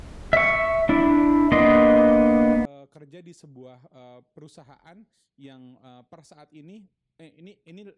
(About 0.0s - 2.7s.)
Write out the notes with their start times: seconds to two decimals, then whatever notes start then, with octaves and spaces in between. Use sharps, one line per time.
0.33 E5 C#6
0.89 D4 E4
1.52 A#3 B3 D4 D#5 C6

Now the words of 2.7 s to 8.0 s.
kerja di sebuah eh, perusahaan yang eh, per saat ini eh, ini ini